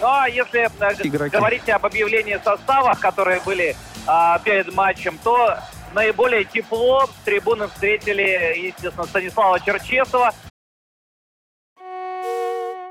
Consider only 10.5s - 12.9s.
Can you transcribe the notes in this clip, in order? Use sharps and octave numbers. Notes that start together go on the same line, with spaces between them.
F#4
A#4